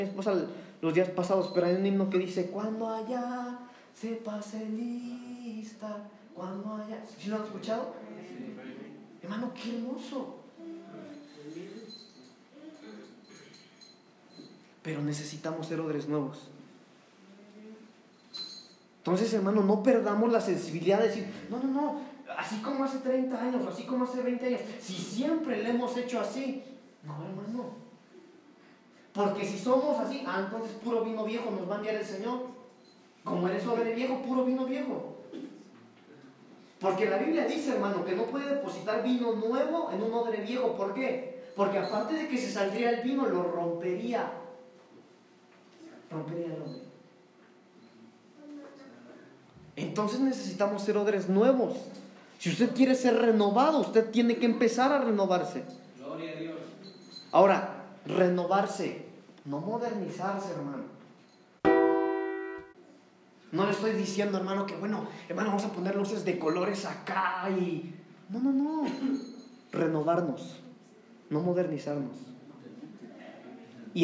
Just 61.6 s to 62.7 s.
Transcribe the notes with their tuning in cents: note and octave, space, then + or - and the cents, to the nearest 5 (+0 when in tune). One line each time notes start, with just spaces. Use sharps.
E4 +0 G4 -35 B4 -25